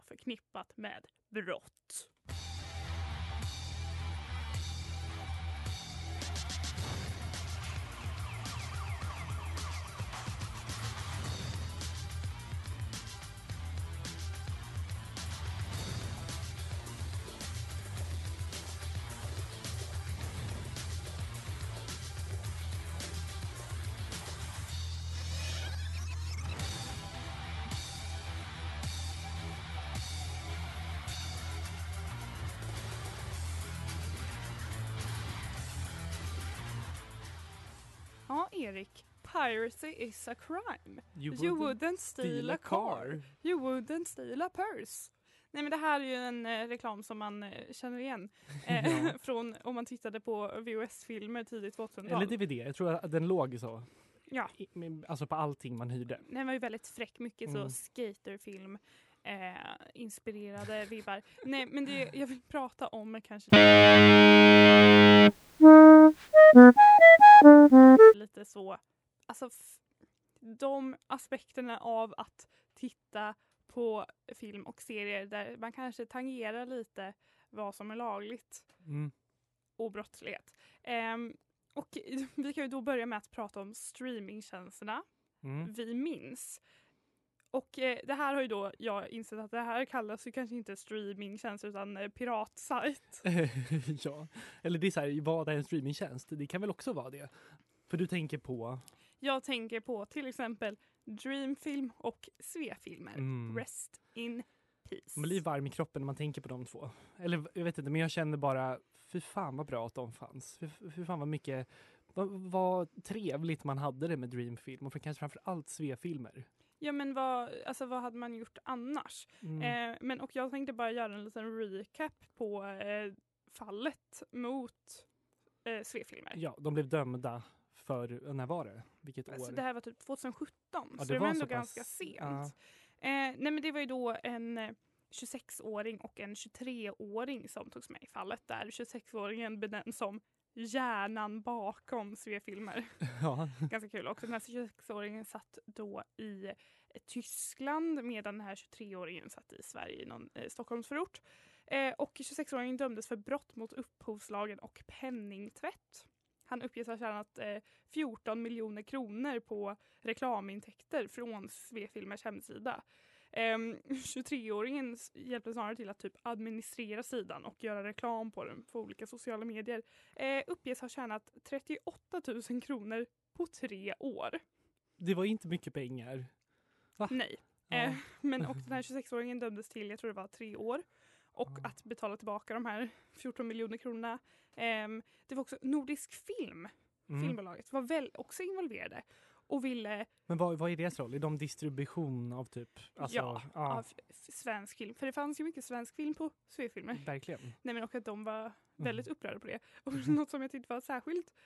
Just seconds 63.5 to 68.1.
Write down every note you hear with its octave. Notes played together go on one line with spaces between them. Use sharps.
G#3 D#4
D#4
D#5
B3
G#5
E5
G#5
D4
C4
A4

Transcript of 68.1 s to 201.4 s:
lite så, alltså f- de aspekterna av att titta på film och serier där man kanske tangerar lite vad som är lagligt Mm. och brottslighet. Ehm, och vi kan ju då börja med att prata om streamingtjänsterna Mm. vi minns. Och eh, det här har ju då jag insett att det här kallas ju kanske inte streamingtjänst utan eh, piratsajt. ja, eller det är så här, vad är en streamingtjänst? Det kan väl också vara det? För du tänker på... Jag tänker på till exempel Dreamfilm och Svefilmer. Mm. Rest in peace. Man blir varm i kroppen när man tänker på de två. Eller jag vet inte, men jag känner bara, fy fan vad bra att de fanns. Fy, fy fan vad mycket, vad, vad trevligt man hade det med Dreamfilm och för kanske framför allt Svefilmer. Ja men vad, alltså, vad hade man gjort annars? Mm. Eh, men, och jag tänkte bara göra en liten recap på eh, fallet mot eh, Svefilmer. Ja, de blev dömda för, när var det? Vilket Alltså, år? det här var typ 2017 Ja, så det var ändå så pass- ganska sent. ja. Eh, nej men det var ju då en eh, 26-åring och en 23-åring som togs med i fallet där 26-åringen benämns som hjärnan bakom Svefilmer. Ja. Ganska kul också. Den här 26-åringen satt då i eh, Tyskland medan den här 23-åringen satt i Sverige i någon eh, Stockholmsförort. Eh, och 26-åringen dömdes för brott mot upphovslagen och penningtvätt. Han uppges ha tjänat eh, 14 miljoner kronor på reklamintäkter från Svefilmers hemsida. Ehm, 23-åringen s- hjälpte snarare till att typ administrera sidan och göra reklam på den på olika sociala medier. Eh, uppges ha tjänat 38 000 kronor på tre år. Det var inte mycket pengar. Va? Nej. Ja. Eh, men och den här 26-åringen dömdes till, jag tror det var tre år. Och att betala tillbaka de här 14 miljoner kronorna. Ehm, det var också Nordisk Film, Mm. filmbolaget, var väl också involverade och ville Men vad, vad är deras roll? Är de distribution av typ? Alltså, ja, av f- svensk film. För det fanns ju mycket svensk film på Svefilmer. Verkligen. Nej men och att de var väldigt Mm. upprörda på det. Och något som jag tyckte var särskilt